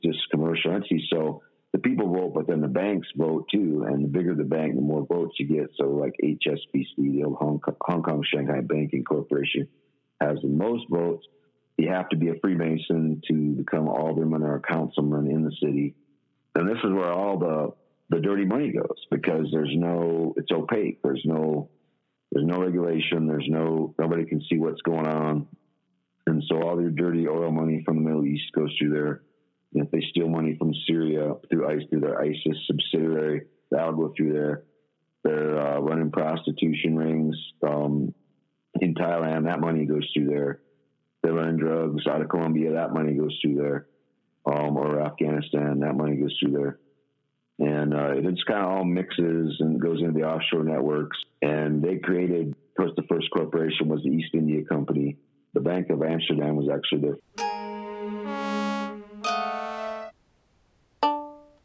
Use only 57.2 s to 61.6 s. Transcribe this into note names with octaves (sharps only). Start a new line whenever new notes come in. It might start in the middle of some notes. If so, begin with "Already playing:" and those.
G#3 A#4 G#5
C#4
A3 D#5 F5 F#5
E5
D4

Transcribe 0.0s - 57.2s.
just commercial entities. So the people vote, but then the banks vote too. And the bigger the bank, the more votes you get. So like HSBC, the old Hong Kong, Hong Kong Shanghai Banking Corporation has the most votes. You have to be a Freemason to become alderman or a councilman in the city. And this is where all the the dirty money goes because there's no it's opaque. There's no there's no regulation. There's no nobody can see what's going on, and so all your dirty oil money from the Middle East goes through there. And if they steal money from Syria through ICE through their ISIS subsidiary, that'll go through there. They're uh, running prostitution rings um, in Thailand. That money goes through there. They're running drugs out of Colombia. That money goes through there, um, or Afghanistan. That money goes through there and uh, it just kind of all mixes and goes into the offshore networks. And they created, of course, the first corporation was the East India Company. The Bank of Amsterdam was actually their